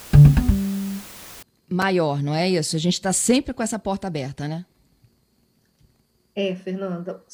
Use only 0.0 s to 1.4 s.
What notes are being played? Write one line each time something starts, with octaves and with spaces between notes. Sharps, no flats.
D3
C4
B3
G3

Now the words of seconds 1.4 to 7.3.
Maior, não é isso? A gente está sempre com essa porta aberta, né? É, Fernanda.